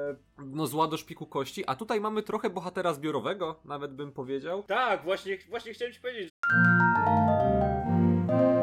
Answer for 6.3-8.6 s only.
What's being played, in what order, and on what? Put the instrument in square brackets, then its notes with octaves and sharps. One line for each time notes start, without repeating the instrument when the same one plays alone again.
[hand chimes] F6
[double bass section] A#2 F3 A#3 [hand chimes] G6
[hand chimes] F6
A#5
[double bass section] G2 D#3 A3 [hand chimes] A5
[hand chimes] F5
F5
D#5
[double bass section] D2 C3 G3 [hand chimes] F5
[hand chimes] G5
[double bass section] G2 F3 A#3
[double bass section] A#2 F3 C4 [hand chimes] D#5
[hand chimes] D#5